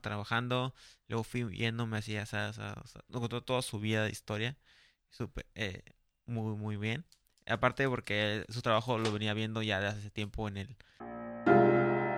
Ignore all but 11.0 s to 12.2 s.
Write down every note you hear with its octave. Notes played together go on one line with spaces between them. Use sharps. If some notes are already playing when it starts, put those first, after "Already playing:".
Already playing: A#1
C2 C3 G#3 F4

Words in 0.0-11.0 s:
Trabajando, luego fui viéndome así, o sea, o sea, o sea, nos contó toda su vida de historia. Súper, eh, muy, muy bien. Aparte porque su trabajo lo venía viendo ya desde hace tiempo en el